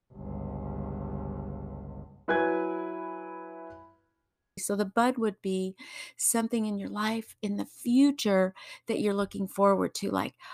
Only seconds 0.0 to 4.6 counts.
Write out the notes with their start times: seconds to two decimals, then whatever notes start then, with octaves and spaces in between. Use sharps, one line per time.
0.13 G1 C#2
2.28 F#3 E4 B4 G#5 B5 G#6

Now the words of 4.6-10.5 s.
So, the bud would be something in your life in the future that you're looking forward to, like,